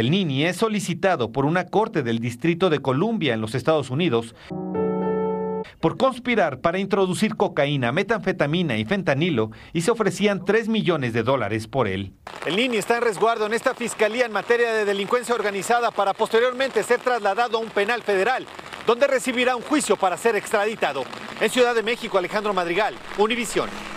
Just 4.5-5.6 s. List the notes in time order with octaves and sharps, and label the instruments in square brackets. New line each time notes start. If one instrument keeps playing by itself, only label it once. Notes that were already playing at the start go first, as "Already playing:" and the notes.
Already playing: [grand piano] F#2 D#3 F#3
F#2 A4
A4